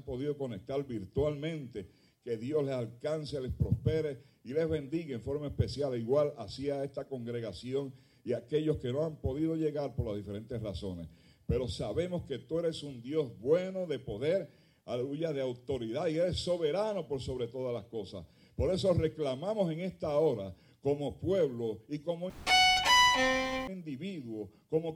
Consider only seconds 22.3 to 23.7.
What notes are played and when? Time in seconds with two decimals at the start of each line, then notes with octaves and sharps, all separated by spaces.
22.47 F#5
22.85 B5
23.16 C4